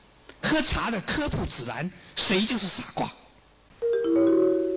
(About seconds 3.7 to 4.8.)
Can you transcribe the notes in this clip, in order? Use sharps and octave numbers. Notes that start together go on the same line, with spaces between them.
A#4
G4
E4
C#5
F#4